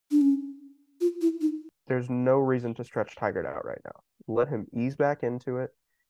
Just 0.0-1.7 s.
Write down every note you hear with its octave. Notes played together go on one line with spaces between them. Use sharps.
D4
C#4
F4
E4
D#4